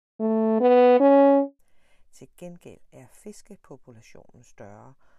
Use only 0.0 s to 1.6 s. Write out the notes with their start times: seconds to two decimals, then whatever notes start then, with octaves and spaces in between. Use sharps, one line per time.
0.20 A3
0.61 B3
1.00 C#4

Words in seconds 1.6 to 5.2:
Til gengæld er fiskepopulationen større,